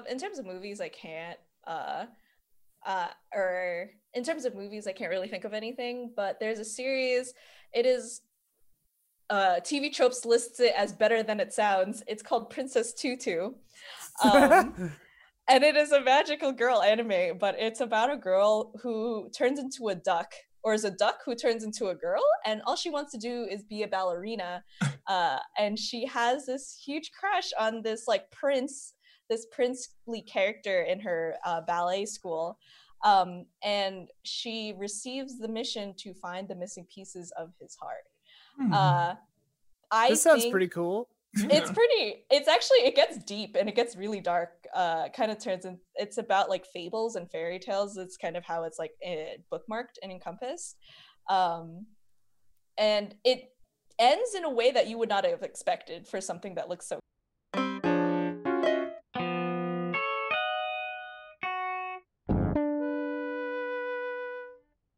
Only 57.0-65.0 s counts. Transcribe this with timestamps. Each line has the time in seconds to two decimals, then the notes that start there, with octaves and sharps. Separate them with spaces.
57.54 G3 C4
57.84 F3 D4 G#4 C#5
58.45 C#4 F4 F#4
58.63 D#5 E5
59.15 F3 B3
59.94 A4 C#5
60.31 D#5 F#5
61.43 F#4
62.29 G1 F2 G#2
62.55 D4
62.80 B4